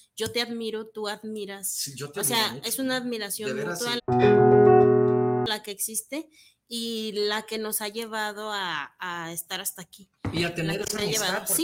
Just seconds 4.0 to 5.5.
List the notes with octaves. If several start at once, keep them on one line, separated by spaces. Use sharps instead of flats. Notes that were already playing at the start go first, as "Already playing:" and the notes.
B2
G#3
B2
G#3
F#4
F#4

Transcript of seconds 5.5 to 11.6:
la que existe y la que nos ha llevado a, a estar hasta aquí. Y a tener esa amistad, sí.